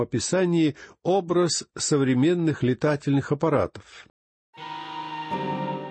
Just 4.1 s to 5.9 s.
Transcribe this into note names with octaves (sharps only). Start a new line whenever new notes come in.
D#3 B4 A#5
D3 F#3 G3 C4